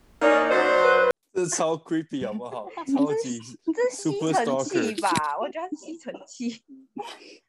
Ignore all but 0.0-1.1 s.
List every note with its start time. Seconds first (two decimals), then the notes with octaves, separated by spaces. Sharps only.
0.22 A#3 C#4 D#4 D5
0.50 F#3 C5
0.84 B4